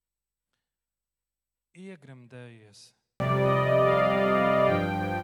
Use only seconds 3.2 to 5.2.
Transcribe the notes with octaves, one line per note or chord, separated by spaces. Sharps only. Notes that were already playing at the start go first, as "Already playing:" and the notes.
Already playing: F2 C3 G3 D5
D#5
F5
G2 F3 G5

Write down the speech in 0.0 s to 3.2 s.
Iegremdējies